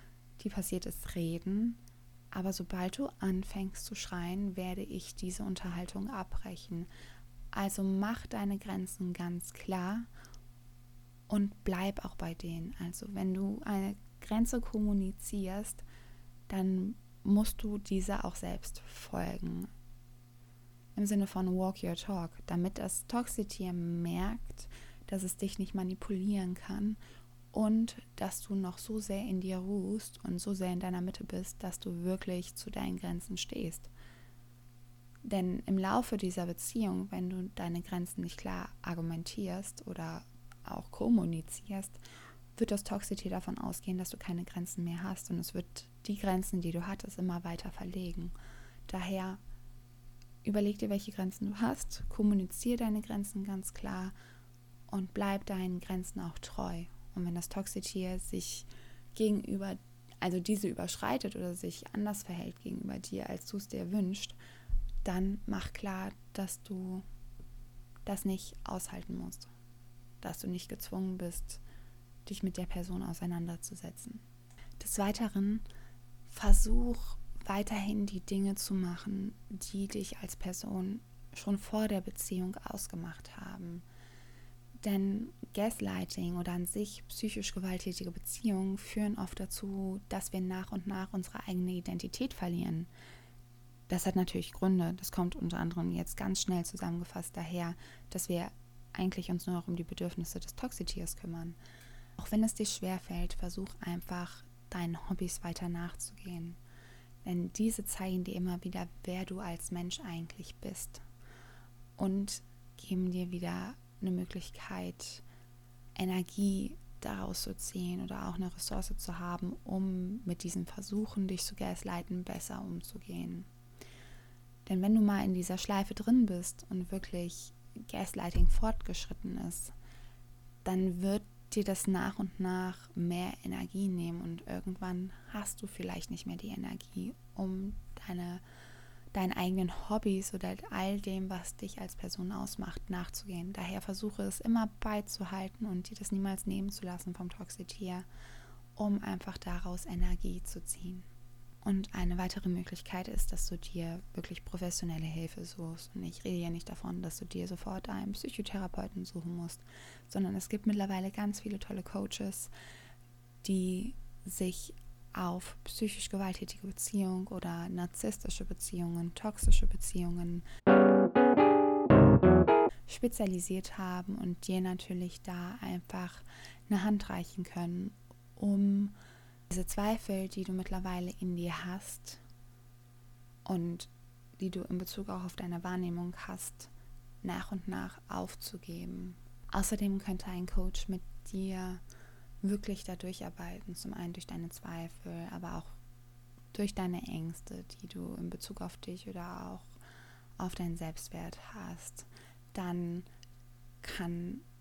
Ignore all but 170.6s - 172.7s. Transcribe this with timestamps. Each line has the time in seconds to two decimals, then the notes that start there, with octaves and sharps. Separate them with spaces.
170.67 G3 B3 C#4 G#4 C#5 F5
171.15 B3 C#4 G#4
171.37 D4 G4 G#4
171.90 C#2 G#2 C3 D#3 C#5 E5
172.23 E2 F#3
172.48 E4 G#4 A#4